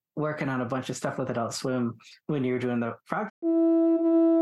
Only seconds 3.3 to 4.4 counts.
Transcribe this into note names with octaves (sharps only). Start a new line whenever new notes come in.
E4
E4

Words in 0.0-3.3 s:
working on a bunch of stuff with adult swim when you were doing the Frog